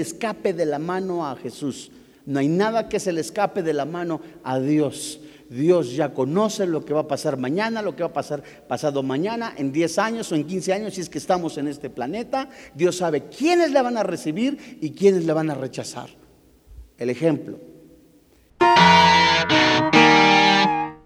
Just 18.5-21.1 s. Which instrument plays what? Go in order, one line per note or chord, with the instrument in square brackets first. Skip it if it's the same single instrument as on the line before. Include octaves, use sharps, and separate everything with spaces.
[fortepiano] F4 [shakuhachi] A#5
[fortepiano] F2 [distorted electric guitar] E4 B4
[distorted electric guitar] B2 D3 [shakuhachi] D#4
[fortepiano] D#3 A#3 [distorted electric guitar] G3 [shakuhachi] G#5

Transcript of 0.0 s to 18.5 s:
escape de la mano a Jesús. No hay nada que se le escape de la mano a Dios. Dios ya conoce lo que va a pasar mañana, lo que va a pasar pasado mañana, en 10 años o en 15 años, si es que estamos en este planeta. Dios sabe quiénes le van a recibir y quiénes le van a rechazar. El ejemplo.